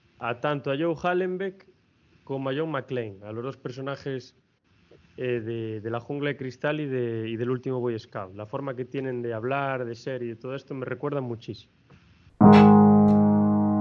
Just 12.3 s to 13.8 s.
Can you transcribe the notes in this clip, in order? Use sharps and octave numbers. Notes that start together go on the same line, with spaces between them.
G#2 D#3 G#3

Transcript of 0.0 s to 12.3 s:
tanto a Joe Hallenbeck como a John McClane, a los dos personajes eh, de, la jungla de cristal y, de, y del último Boy Scout. La forma que tienen de hablar, de ser y de todo esto me recuerda muchísimo.